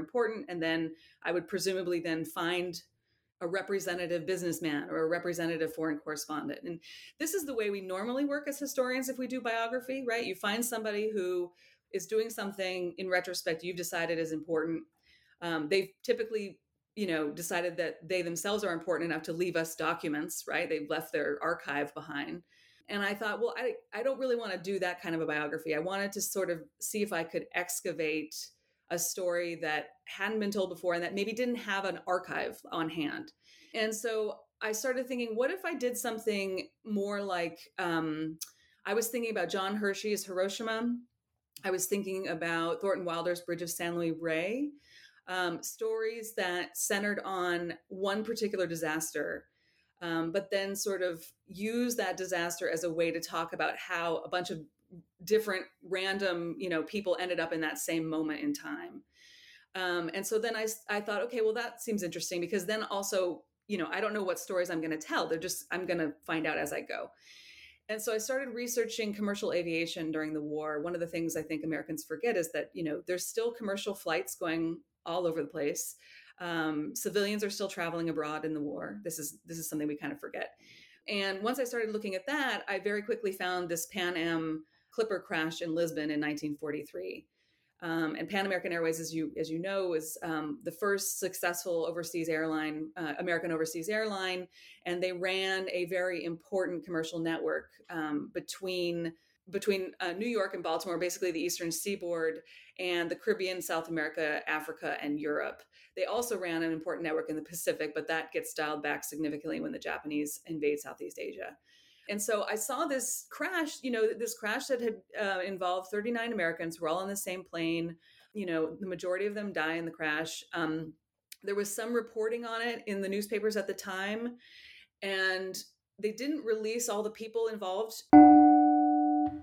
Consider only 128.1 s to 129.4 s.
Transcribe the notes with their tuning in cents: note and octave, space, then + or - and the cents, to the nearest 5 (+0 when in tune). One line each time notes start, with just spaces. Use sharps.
D4 +30 F#5 +0